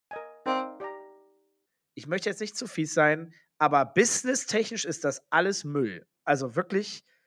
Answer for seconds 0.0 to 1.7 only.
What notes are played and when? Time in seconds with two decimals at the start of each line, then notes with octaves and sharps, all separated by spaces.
0.11 A#4 D#5 G#5
0.46 C4 D#4 A#4 D5 F5
0.80 G4 D5 G5 A#5